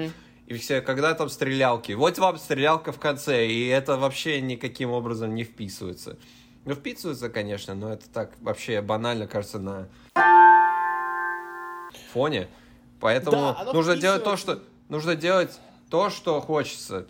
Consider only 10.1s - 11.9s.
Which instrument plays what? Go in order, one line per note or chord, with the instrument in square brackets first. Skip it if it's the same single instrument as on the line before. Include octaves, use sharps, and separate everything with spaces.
[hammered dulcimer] F4 G4 G5 A5